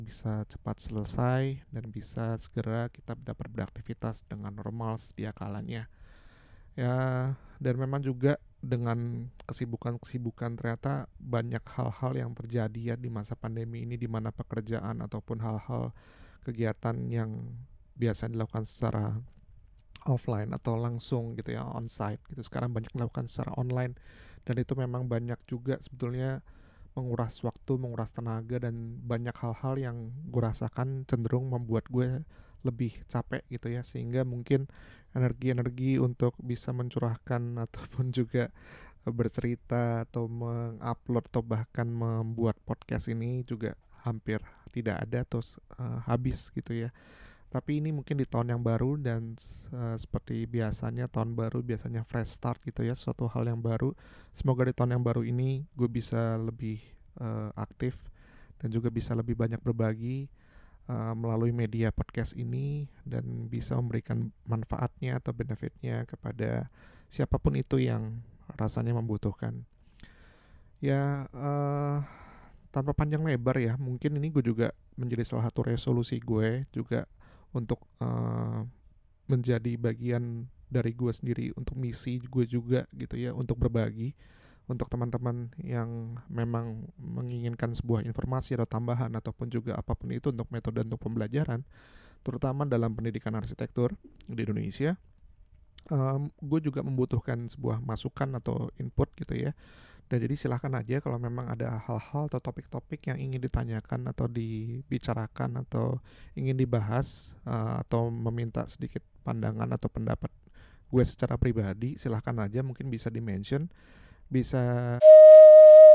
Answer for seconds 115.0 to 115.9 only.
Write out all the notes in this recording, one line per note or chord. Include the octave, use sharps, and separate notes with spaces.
D#5